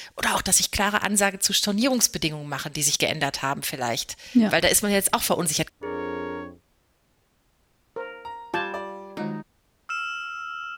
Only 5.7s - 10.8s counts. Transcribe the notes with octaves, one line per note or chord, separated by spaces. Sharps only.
F2 D4 G#4 A#4 C#5
A#4 C5
A#5
G3 F4 A5 D6 G6 G#6
D5
D#3 F#3 G#3 D#4 F4
E6 F6 E7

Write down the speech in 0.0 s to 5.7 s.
oder auch, dass ich klare Ansage zu Stornierungsbedingungen mache, die sich geändert haben vielleicht. Ja. Weil da ist man jetzt auch verunsichert.